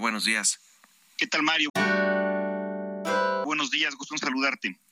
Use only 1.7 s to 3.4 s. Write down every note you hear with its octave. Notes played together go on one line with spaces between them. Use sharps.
G3 A3 D4 F#4
E4 G4 B4 C5